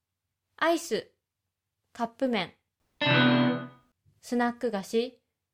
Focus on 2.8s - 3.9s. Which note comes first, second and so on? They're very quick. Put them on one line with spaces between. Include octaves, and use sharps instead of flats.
D4 C3 E3 B3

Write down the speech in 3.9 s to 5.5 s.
スナック菓子、